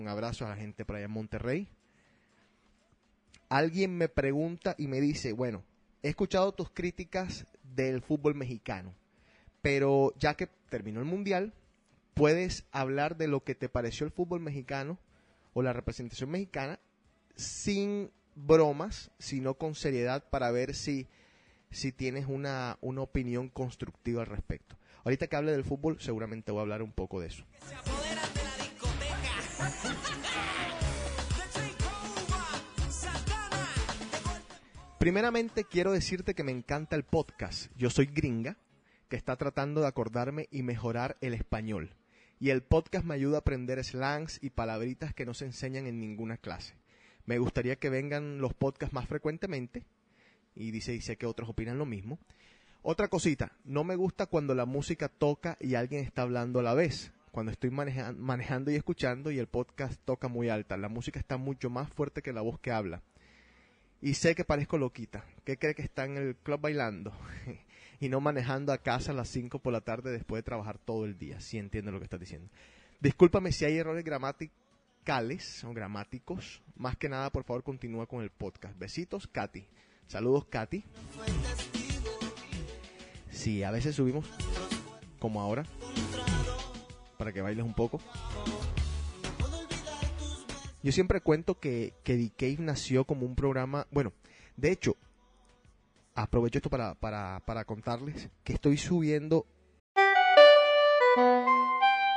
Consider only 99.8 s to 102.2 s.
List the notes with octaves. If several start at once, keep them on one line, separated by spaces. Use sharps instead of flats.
G4
F#5
D5
D5
B4
B3
C6
G5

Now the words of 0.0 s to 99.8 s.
Un abrazo a la gente por allá en Monterrey. Alguien me pregunta y me dice, bueno, he escuchado tus críticas del fútbol mexicano pero ya que terminó el Mundial, puedes hablar de lo que te pareció el fútbol mexicano o la representación mexicana sin bromas, sino con seriedad para ver si, si tienes una, una opinión constructiva al respecto. Ahorita que hable del fútbol, seguramente voy a hablar un poco de eso. Primeramente quiero decirte que me encanta el podcast. Yo soy gringa que está tratando de acordarme y mejorar el español. Y el podcast me ayuda a aprender slangs y palabritas que no se enseñan en ninguna clase. Me gustaría que vengan los podcasts más frecuentemente y dice, y sé que otros opinan lo mismo. Otra cosita, no me gusta cuando la música toca y alguien está hablando a la vez. Cuando estoy maneja- manejando y escuchando y el podcast toca muy alta. La música está mucho más fuerte que la voz que habla. Y sé que parezco loquita. ¿Qué cree que está en el club bailando? y no manejando a casa a las 5 por la tarde después de trabajar todo el día. Sí entiendo lo que estás diciendo. Discúlpame si hay errores gramaticales o gramáticos. Más que nada, por favor, continúa con el podcast. Besitos, Katy. Saludos, Katy. Sí, a veces subimos, como ahora, para que bailes un poco. Yo siempre cuento que, que The Cave nació como un programa, bueno, de hecho, aprovecho esto para, para, para contarles que estoy subiendo